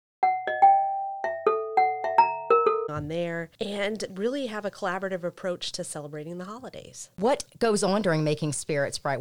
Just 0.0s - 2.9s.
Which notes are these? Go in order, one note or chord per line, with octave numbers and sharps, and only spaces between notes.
F#5
D#5
G5
E5
A4
F#5
E5
A#5
A#4
A4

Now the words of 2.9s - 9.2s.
on there? And really have a collaborative approach to celebrating the holidays. What goes on during Making Spirits Bright?